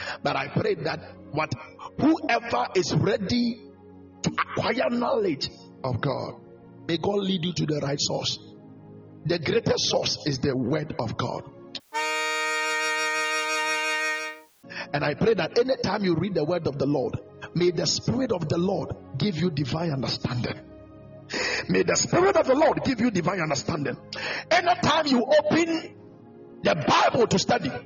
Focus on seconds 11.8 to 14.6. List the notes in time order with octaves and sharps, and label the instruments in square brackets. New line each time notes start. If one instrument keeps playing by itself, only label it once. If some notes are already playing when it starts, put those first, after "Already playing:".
[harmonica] D#4 A#4